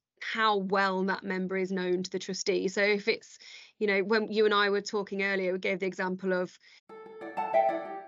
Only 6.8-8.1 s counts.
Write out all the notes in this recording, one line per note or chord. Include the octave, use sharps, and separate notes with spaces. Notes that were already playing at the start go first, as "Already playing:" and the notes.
A4
A4
E4 D5 F#5
A4 F#5 A5
A4 E5 G5
E4 D5 F#5
G4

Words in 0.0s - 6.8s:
how well that member is known to the trustee. So if it's, you know, when you and I were talking earlier, we gave the example of